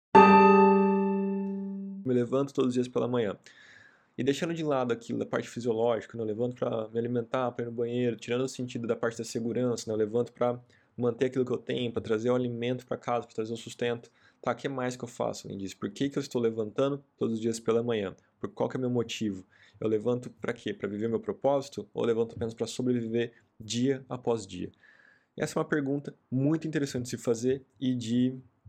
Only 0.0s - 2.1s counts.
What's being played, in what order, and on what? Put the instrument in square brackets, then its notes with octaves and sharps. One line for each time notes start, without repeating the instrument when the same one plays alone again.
[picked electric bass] G3 [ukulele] G4 G#4 [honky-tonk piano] A5